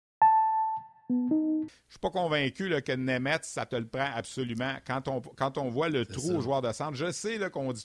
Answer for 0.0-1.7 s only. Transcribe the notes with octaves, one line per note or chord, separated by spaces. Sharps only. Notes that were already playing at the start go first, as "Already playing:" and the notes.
A5
B3
D#4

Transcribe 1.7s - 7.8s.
Je suis pas convaincu là, que Nemeth, ça te le prend absolument. Quand on, quand on voit le trou aux joueurs de centre, je sais qu'on dit